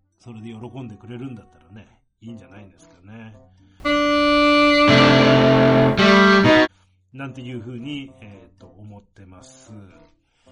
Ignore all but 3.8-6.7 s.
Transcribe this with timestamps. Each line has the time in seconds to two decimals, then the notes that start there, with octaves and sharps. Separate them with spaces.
3.85 D4
4.89 C3 A3
5.98 G3 A3
6.44 B2 D#4